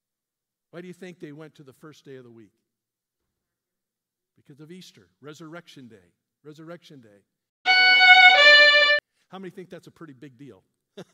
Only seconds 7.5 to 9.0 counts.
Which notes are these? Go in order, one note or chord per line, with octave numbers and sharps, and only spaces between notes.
F#5
D5